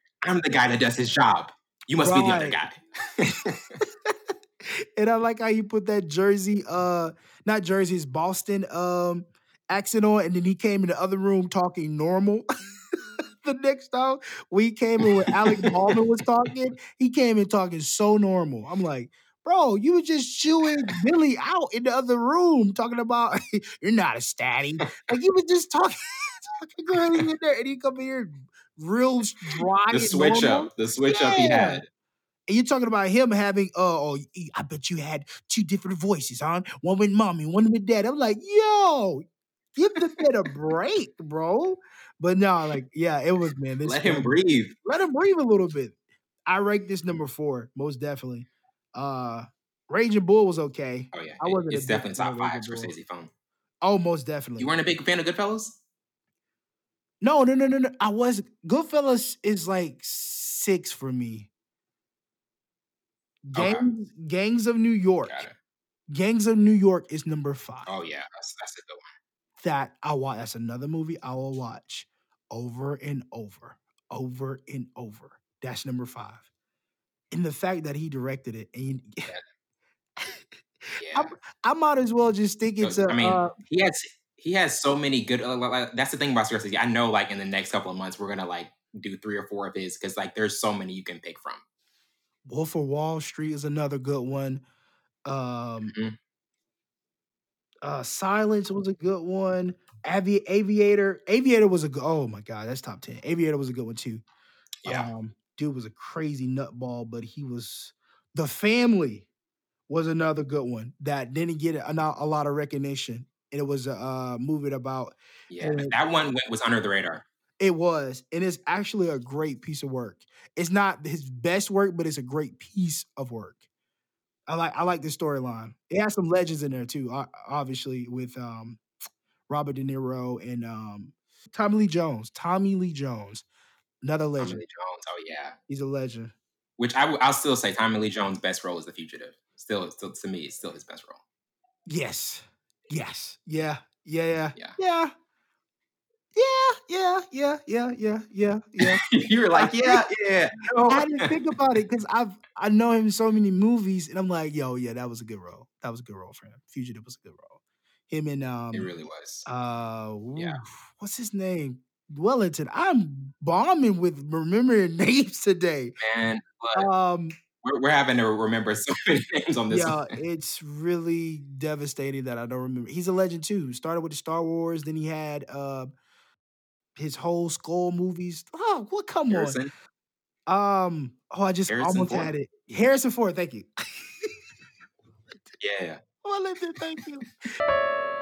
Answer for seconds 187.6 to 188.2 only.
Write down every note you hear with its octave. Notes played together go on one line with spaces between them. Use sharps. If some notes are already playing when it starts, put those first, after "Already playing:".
Already playing: D5 E5
C#5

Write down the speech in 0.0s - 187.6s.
"I'm the guy that does his job. You must right. be the other guy." and I like how you put that Jersey, uh, not Jersey's Boston um accent on, and then he came in the other room talking normal. the next time we came in when Alec Baldwin was talking, he came in talking so normal. I'm like, bro, you were just chewing Billy out in the other room, talking about you're not a statty. Like you were just talking, talking girly in there, and you come here real dry. The switch normal. up, the switch yeah. up he had. And you're talking about him having, uh, oh, I bet you had two different voices, huh? One with mommy, one with dad. I'm like, yo, give the kid a break, bro. But no, like, yeah, it was man. Let him breathe. Let him breathe a little bit. I rank this number four, most definitely. Uh Raging Bull was okay. Oh yeah, I wasn't. It's definitely top five for Stacey Phone. Oh, most definitely. You weren't a big fan of Goodfellas? No, no, no, no, no. I was. Goodfellas is like six for me. Gangs, okay. Gangs of New York. Gangs of New York is number five. Oh yeah, that's that's a good one. That I watch. That's another movie I will watch over and over, over and over. That's number five. And the fact that he directed it, and yeah. yeah. I, I, might as well just think it's. I mean, uh, he has he has so many good. Uh, like, that's the thing about Scorsese. I know, like in the next couple of months, we're gonna like do three or four of his because like there's so many you can pick from. Wolf of Wall Street is another good one. Um, mm-hmm. uh, Silence was a good one. Avi- Aviator, Aviator was a good. Oh my god, that's top ten. Aviator was a good one too. Yeah, um, dude was a crazy nutball, but he was the family was another good one that didn't get a, a lot of recognition. And it was a uh, movie about. Yeah, and, that one was under the radar. It was, and it's actually a great piece of work. It's not his best work, but it's a great piece of work. I like I like the storyline. It has some legends in there too, obviously with um, Robert De Niro and um, Tommy Lee Jones. Tommy Lee Jones, another legend. Tommy Lee Jones, oh yeah, he's a legend. Which I w- I'll still say Tommy Lee Jones' best role is The Fugitive. Still, still to me, it's still his best role. Yes, yes, yeah, yeah, yeah, yeah. yeah. Yeah, yeah, yeah, yeah, yeah, yeah, yeah. you were like, yeah, yeah. I didn't think about it because I've I know him in so many movies, and I'm like, yo, yeah, that was a good role. That was a good role for him. Fugitive was a good role. Him and um, it really was. Uh, yeah. What's his name? Wellington. I'm bombing with remembering names today. Man, um, we're, we're, having to remember so many names on this. Yeah, one. it's really devastating that I don't remember. He's a legend too. Started with the Star Wars, then he had uh his whole skull movies. Oh, what? Come Harrison. on. Um. Oh, I just Harrison almost Ford. had it. Harrison Ford. Thank you. yeah. Wellington, thank you,